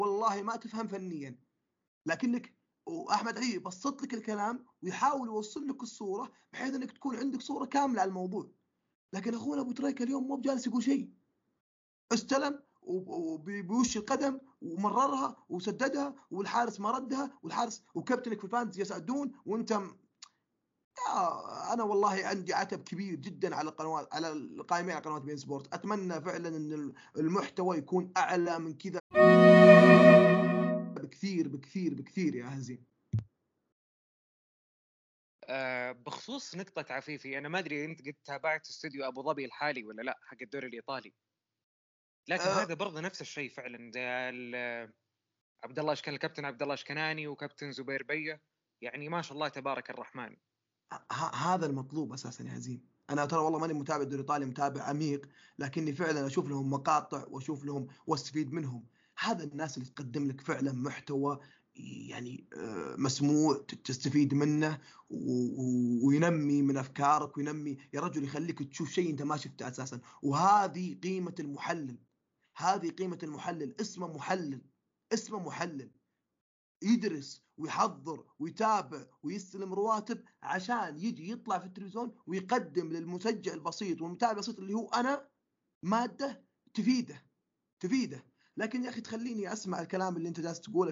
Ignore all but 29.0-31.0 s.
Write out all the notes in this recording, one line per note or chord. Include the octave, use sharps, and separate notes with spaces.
F3 A3 B3 F#4 D#5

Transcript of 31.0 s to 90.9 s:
بكثير بكثير بكثير يا هزيم. أه بخصوص نقطة عفيفي أنا ما أدري أنت قد تابعت استوديو أبو ظبي الحالي ولا لا حق الدوري الإيطالي. لكن أه. هذا برضه نفس الشيء فعلا عبد الله كان الكابتن عبد الله اشكناني وكابتن زبير بية يعني ما شاء الله تبارك الرحمن. هذا المطلوب أساسا يا هزيم أنا ترى والله ماني متابع الدوري الايطالي متابع عميق لكني فعلا أشوف لهم مقاطع وأشوف لهم وأستفيد منهم. هذا الناس اللي تقدم لك فعلا محتوى يعني آه، مسموع تستفيد منه وينمي من أفكارك وينمي يا رجل يخليك تشوف شيء أنت ما شفته أساسا. وهذه قيمة المحلل. هذه قيمة المحلل. اسمه محلل. اسمه محلل. يدرس ويحضر ويتابع ويستلم رواتب عشان يجي يطلع في التلفزيون ويقدم للمسجل البسيط والمتابع البسيط اللي هو أنا مادة تفيده تفيده. لكن يا أخي تخليني أسمع الكلام اللي أنت جالس تقوله